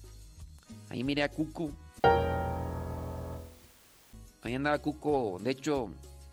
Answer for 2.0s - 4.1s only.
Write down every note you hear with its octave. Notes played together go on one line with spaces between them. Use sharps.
E1 A#1 A#4 C#5 G5